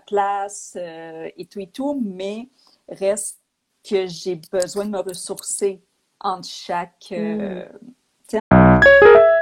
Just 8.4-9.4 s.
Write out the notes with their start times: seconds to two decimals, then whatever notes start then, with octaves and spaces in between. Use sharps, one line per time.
8.51 B1
8.82 C#5 G#6
9.02 G#4 A#4
9.15 E5